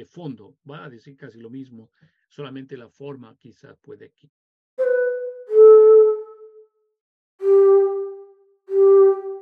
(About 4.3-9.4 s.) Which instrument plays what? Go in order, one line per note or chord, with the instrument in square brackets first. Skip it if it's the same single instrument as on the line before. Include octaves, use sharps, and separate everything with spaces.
[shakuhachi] C5
B4
A4
G4
G4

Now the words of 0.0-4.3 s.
fondo, va a decir casi lo mismo, solamente la forma quizás puede que